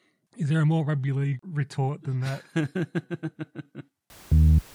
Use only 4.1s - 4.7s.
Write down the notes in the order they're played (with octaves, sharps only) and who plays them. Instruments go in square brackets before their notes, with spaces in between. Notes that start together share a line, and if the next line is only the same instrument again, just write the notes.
[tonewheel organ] D#2